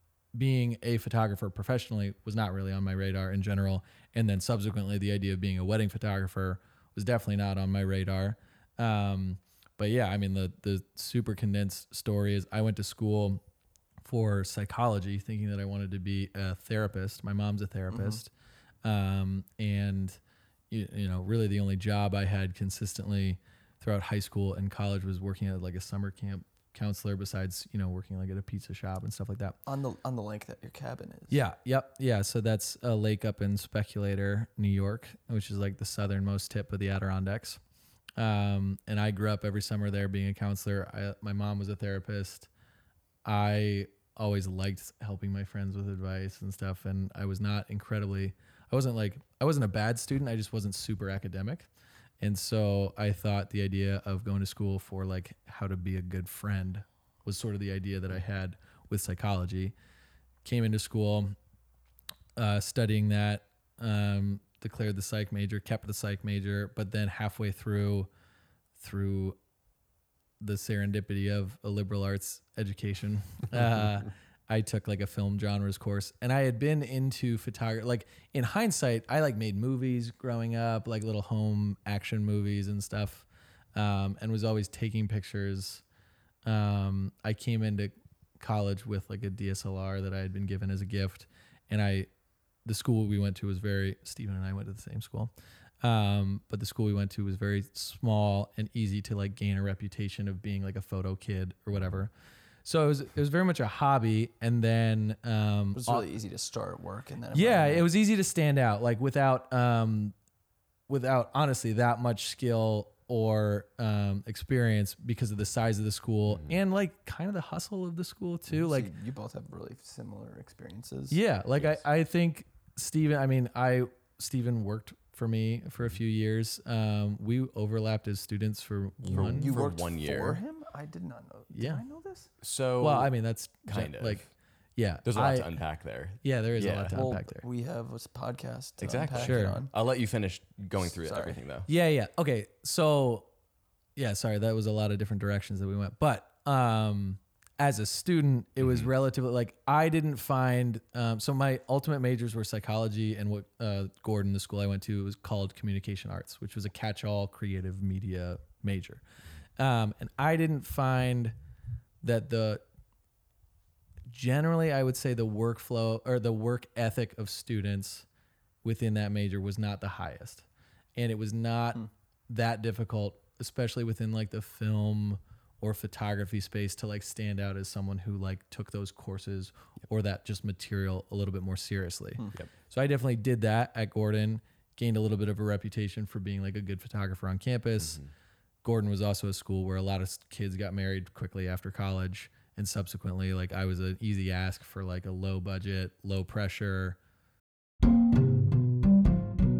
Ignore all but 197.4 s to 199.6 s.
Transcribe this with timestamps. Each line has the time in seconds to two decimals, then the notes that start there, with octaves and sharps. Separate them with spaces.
197.83 A#3 C4
198.12 G#2 C3
198.52 B2
198.83 G3
199.05 G#2 F3
199.39 B2 F#3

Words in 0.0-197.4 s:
being a photographer professionally was not really on my radar in general. And then subsequently, the idea of being a wedding photographer was definitely not on my radar. Um, but yeah, I mean, the the super condensed story is I went to school for psychology, thinking that I wanted to be a therapist. My mom's a therapist, um, and you, you know, really the only job I had consistently throughout high school and college was working at like a summer camp counselor. Besides, you know, working like at a pizza shop and stuff like that. On the on the lake that your cabin is. Yeah, yep, yeah. So that's a lake up in Speculator, New York, which is like the southernmost tip of the Adirondacks. Um, and I grew up every summer there being a counselor. I, my mom was a therapist. I always liked helping my friends with advice and stuff, and I was not incredibly. I wasn't like I wasn't a bad student. I just wasn't super academic. And so I thought the idea of going to school for like how to be a good friend was sort of the idea that I had with psychology. Came into school, uh, studying that, um, declared the psych major, kept the psych major, but then halfway through, through the serendipity of a liberal arts education, uh, I took like a film genres course, and I had been into photography. Like in hindsight, I like made movies growing up, like little home action movies and stuff, um, and was always taking pictures. Um, I came into college with like a DSLR that I had been given as a gift, and I, the school we went to was very. Steven and I went to the same school, um, but the school we went to was very small and easy to like gain a reputation of being like a photo kid or whatever. So it was it was very much a hobby, and then um, It was really easy to start work and then yeah, it was easy to stand out, like without um, without honestly that much skill or um, experience because of the size of the school and like kind of the hustle of the school too. Like you both have really similar experiences. yeah, like I, I think Steven. I mean, I Steven worked for me for a few years. Um, we overlapped as students for one. You For worked one year. for him? I did not know. Yeah. Did I know this? So well, I mean, that's kind of. like, yeah, there's a lot I- to unpack there. Yeah, there is a lot to Well, unpack there. we have a podcast to Exactly. unpack Sure. it on. I'll let you finish going through Sorry. everything though. Yeah, yeah. Okay. So yeah, sorry, that was a lot of different directions that we went. But um as a student, it was relatively like I didn't find um, so my ultimate majors were psychology and what uh, Gordon, the school I went to, was called communication arts, which was a catch-all creative media major. Um, and I didn't find that the generally I would say the workflow or the work ethic of students within that major was not the highest. And it was not hmm. that difficult, especially within like the film or photography space to like stand out as someone who like took those courses or that just material a little bit more seriously. Hmm. Yep. So I definitely did that at Gordon, gained a little bit of a reputation for being like a good photographer on campus. Mm-hmm. Gordon was also a school where a lot of kids got married quickly after college and subsequently like I was an easy ask for like a low budget, low pressure,